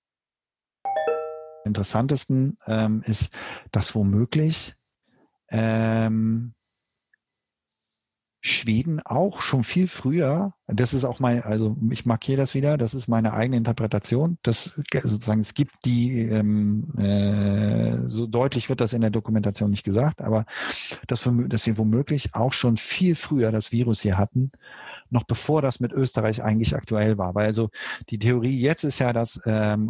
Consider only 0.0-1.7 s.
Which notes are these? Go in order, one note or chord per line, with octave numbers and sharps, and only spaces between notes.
G5
D#5
A#4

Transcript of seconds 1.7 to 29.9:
interessantesten, ähm, ist, dass womöglich ähm, Schweden auch schon viel früher, das ist auch mein, also ich markiere das wieder, das ist meine eigene Interpretation, das sozusagen, es gibt die, ähm, äh, so deutlich wird das in der Dokumentation nicht gesagt, aber dass, dass wir womöglich auch schon viel früher das Virus hier hatten, noch bevor das mit Österreich eigentlich aktuell war. Weil also die Theorie jetzt ist ja, dass ähm,